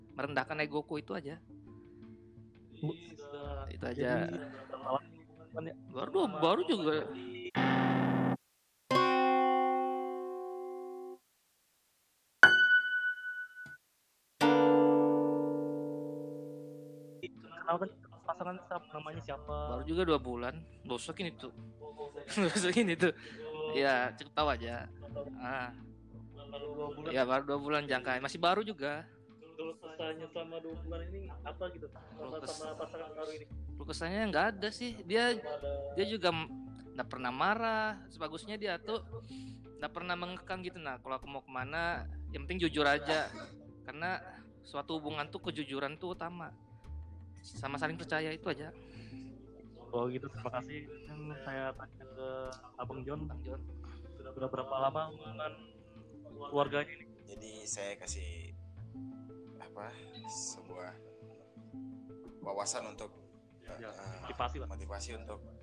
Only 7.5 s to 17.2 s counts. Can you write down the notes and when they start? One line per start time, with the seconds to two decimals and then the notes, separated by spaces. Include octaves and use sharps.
7.56 F#2 C3
8.91 C4 F#4
12.43 F#6
14.41 D3 A#3 B3 D4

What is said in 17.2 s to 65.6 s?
Kenalkan pasangan namanya siapa? baru juga dua bulan. Dosakin itu. Dosakin itu. Ya cukup tahu aja. Ah, Baru dua bulan. ya baru dua bulan jangka. Masih baru juga. Kalau kesannya selama dua bulan ini apa gitu? Sama, Kalau sama pasangan baru ini. Lu kesannya nggak ada sih. Dia Ada dia juga nggak pernah marah. Sebagusnya dia tuh nggak pernah mengekang gitu. Nah kalau aku mau ke mana, yang penting jujur aja. Karena suatu hubungan tuh kejujuran tuh utama. Sama saling percaya itu aja. Oh gitu, terima kasih. Yang saya tanya ke Abang John, Bang John. sudah berapa lama hubungan keluarganya ini? Jadi saya kasih apa sebuah wawasan untuk Ya, eh, motivasi lah. motivasi untuk